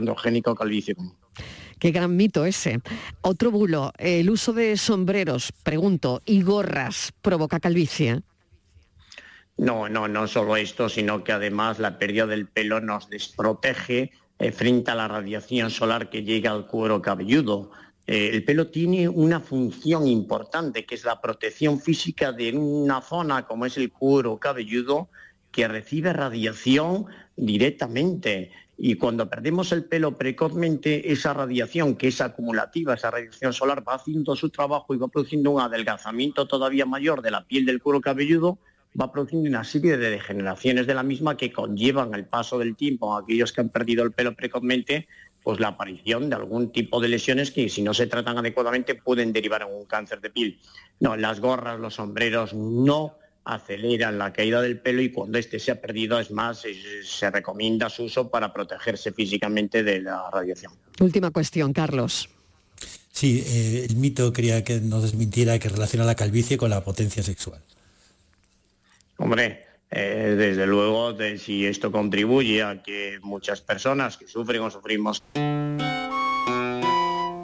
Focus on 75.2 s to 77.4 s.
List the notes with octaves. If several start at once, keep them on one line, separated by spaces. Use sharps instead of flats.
D3
C4 F#5
C#6
B2
F3 B5